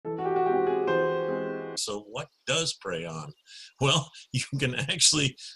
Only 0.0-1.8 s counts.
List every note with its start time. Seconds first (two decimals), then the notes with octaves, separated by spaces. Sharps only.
0.05 E3 A4
0.18 F#4
0.25 G4
0.36 F#4
0.46 G#3 C4 G4
0.66 G#4
0.87 E3 C5
1.28 G#3 C4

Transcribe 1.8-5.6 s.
So what does prey on? Well, you can actually